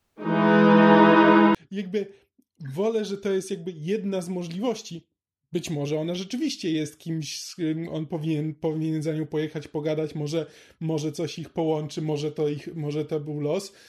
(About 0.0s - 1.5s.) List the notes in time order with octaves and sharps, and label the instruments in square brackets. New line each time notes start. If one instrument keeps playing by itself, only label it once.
[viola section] E3 G#3 D#4